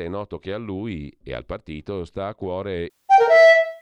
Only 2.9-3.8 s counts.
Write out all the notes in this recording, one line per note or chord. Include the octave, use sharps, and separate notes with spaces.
G5
A#4
E5